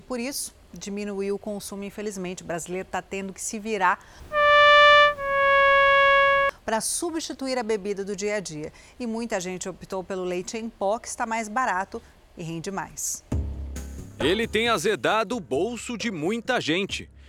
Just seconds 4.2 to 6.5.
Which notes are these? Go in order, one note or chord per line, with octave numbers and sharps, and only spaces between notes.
D5
C#5